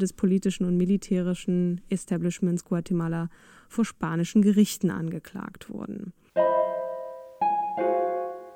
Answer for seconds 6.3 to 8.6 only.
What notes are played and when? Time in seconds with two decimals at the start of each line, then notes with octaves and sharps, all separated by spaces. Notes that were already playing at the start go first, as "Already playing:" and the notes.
6.36 C5 D#5 E5 B5
7.41 G#5
7.77 F#4 G#4 C5 F5